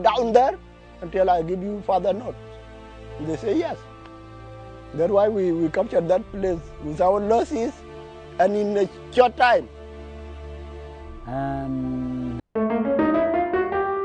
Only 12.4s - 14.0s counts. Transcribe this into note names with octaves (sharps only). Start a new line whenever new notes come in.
A3
A#3
C#4
D#4
E4
F4
F#4
G4